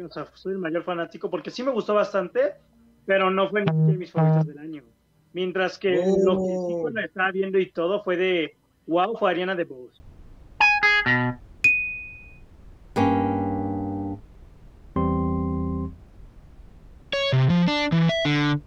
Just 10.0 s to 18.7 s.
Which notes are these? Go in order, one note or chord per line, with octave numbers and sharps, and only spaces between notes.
G#5
G#4
B2
D#7
G2 A#3 C#4
E2 E3 G3 C4 G4 C6
C#5
C3
F3
D4
E3
E5
D3